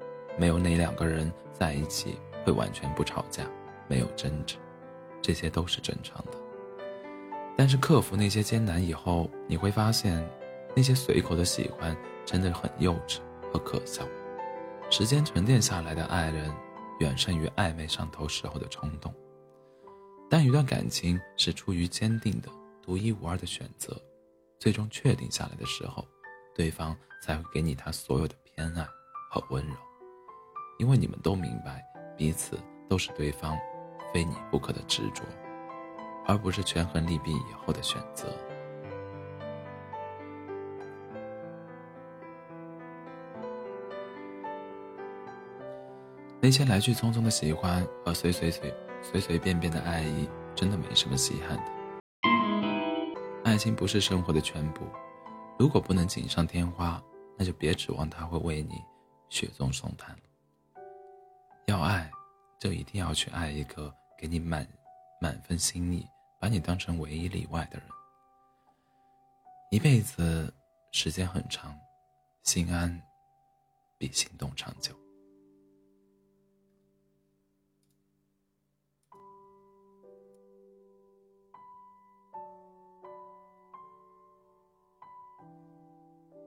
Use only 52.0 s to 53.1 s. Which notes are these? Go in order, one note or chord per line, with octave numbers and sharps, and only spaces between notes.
A#3 E4 C6
G#3 E4
D#4 E4 G4 B4